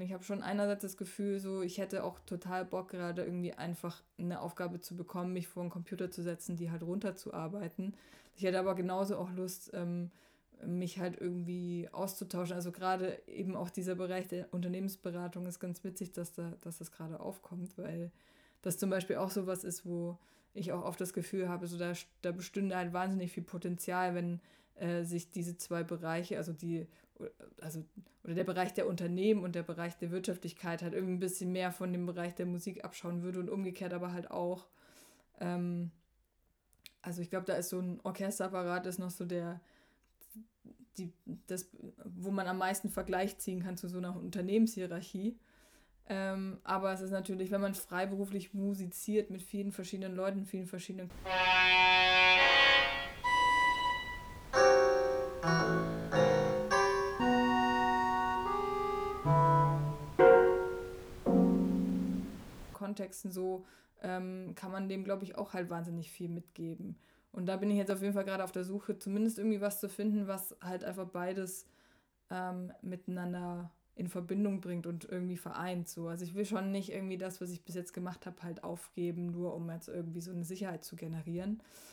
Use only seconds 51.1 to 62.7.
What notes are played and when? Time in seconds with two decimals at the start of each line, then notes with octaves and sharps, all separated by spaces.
51.26 F#3
52.37 D#3 F3 G#3 C#4
53.25 B5
54.53 C4 D#4 F#4 G4 C#5
55.43 E3 F#4
55.60 A1
56.12 D#2 G#2 B2 A#5
56.71 G4 C#5 A5 B5 C6
57.20 B3 F#4 A#5
58.45 G4 G#4
59.25 D3 E3 E4
60.19 F#4 A#4 C5
61.26 F3 F#3 G#3 A#3 C4 C#4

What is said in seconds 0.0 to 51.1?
Ich habe schon einerseits das Gefühl, so ich hätte auch total Bock gerade irgendwie einfach eine Aufgabe zu bekommen, mich vor einen Computer zu setzen, die halt runterzuarbeiten. Ich hätte aber genauso auch Lust, ähm, mich halt irgendwie auszutauschen. Also gerade eben auch dieser Bereich der Unternehmensberatung ist ganz witzig, dass da, dass das gerade aufkommt, weil das zum Beispiel auch sowas ist, wo ich auch oft das Gefühl habe, so da, da bestünde halt wahnsinnig viel Potenzial, wenn äh, sich diese zwei Bereiche, also die, also, oder der Bereich der Unternehmen und der Bereich der Wirtschaftlichkeit halt irgendwie ein bisschen mehr von dem Bereich der Musik abschauen würde und umgekehrt aber halt auch. Ähm, also ich glaube, da ist so ein Orchesterapparat ist noch so der, die, das, wo man am meisten Vergleich ziehen kann zu so einer Unternehmenshierarchie. Ähm, aber es ist natürlich, wenn man freiberuflich musiziert mit vielen verschiedenen Leuten, vielen verschiedenen